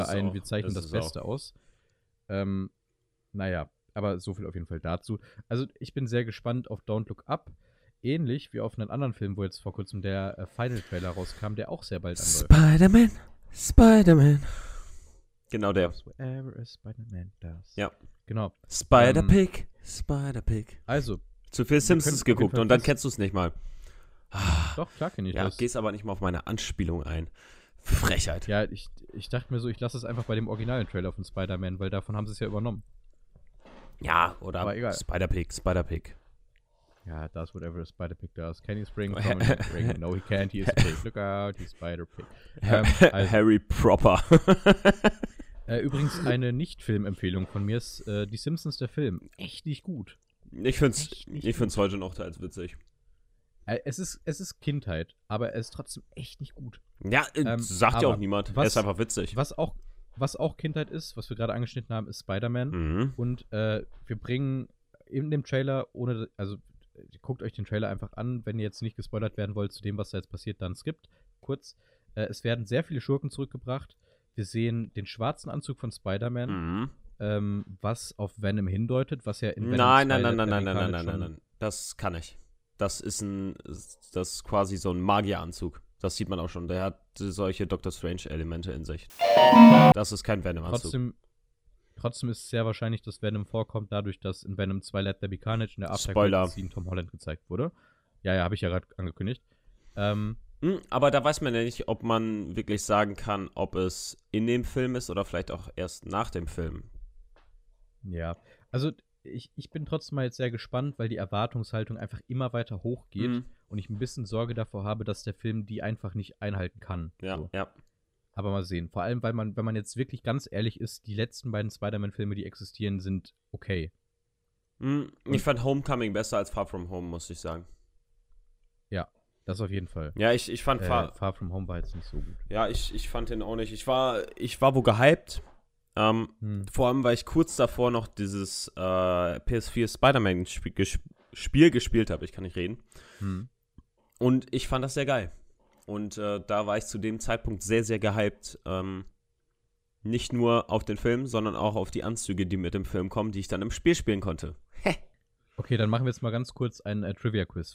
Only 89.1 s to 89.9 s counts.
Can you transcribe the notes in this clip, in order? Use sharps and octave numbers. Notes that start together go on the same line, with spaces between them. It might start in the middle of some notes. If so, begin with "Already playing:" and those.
D5 F5
B4 D#5 A#5
A#3 C4 D#5 B5
D#3 C5 F#5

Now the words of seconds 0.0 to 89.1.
Ist ein, auch. wir zeichnen das es Beste aus. Ähm, naja, aber so viel auf jeden Fall dazu. Also ich bin sehr gespannt auf Don't Look Up. Ähnlich wie auf einen anderen Film, wo jetzt vor kurzem der äh, Final Trailer rauskam, der auch sehr bald anläuft. Spider-Man, Spider-Man. Genau der. Whatever a Spider-Man does. Ja. Genau. Spider-Pig, Spider-Pig. Also, Zu viel Simpsons geguckt und dann kennst du es nicht mal. doch, klar kenne ich Ja, das. gehst aber nicht mal auf meine Anspielung ein. Frechheit. Ja, ich, ich dachte mir so, ich lasse es einfach bei dem originalen Trailer von Spider-Man, weil davon haben sie es ja übernommen. Ja, oder Aber egal. Spider-Pig, Spider-Pig. Ja, does whatever Spider-Pig does. Can he spring from a ring? No, he can't. He is a pig. Look out, he's Spider-Pig. Ähm, also, Harry Proper. äh, übrigens, eine Nicht-Film-Empfehlung von mir ist äh, Die Simpsons, der Film. Echt nicht gut. ich find's, Echt nicht ich find's heute noch teils witzig. Äh, es, ist, es ist Kindheit, aber er ist trotzdem echt nicht gut. Ja, äh, Ähm, sagt ja auch niemand. was- er ist einfach witzig. Was auch, was auch Kindheit ist, was wir gerade angeschnitten haben, ist Spider-Man. Mhm. Und äh, wir bringen in dem Trailer, ohne, also guckt euch den Trailer einfach an, wenn ihr jetzt nicht gespoilert werden wollt zu dem, was da jetzt passiert, dann skippt kurz. Äh, es werden sehr viele Schurken zurückgebracht. Wir sehen den schwarzen Anzug von Spider-Man, Mhm. ähm, was auf Venom hindeutet, was ja in Venom Nein, 2 nein, nein, nein, nein, nein, nein, nein, nein, nein. Das kann ich. Das ist ein, das ist quasi so ein Magieranzug. Das sieht man auch schon. Der hat solche Doctor Strange-Elemente in sich.